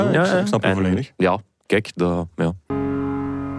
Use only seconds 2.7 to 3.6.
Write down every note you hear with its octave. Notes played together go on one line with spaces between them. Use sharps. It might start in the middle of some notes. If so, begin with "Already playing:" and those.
Already playing: F#2 C#3 G#3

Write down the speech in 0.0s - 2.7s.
Ja, Ja, ik ja. snap het volledig. Ja, kijk, dat, ja.